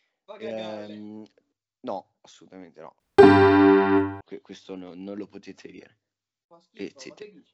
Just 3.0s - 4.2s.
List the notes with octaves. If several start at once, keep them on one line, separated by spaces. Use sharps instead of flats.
G2 G4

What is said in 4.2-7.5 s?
Que- questo no- non lo potete dire. Eh, schifo, che dici?